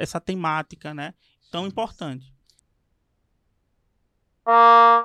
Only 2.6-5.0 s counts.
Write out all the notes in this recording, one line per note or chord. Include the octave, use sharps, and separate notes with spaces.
A#3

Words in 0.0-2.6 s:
essa temática, né, tão importante.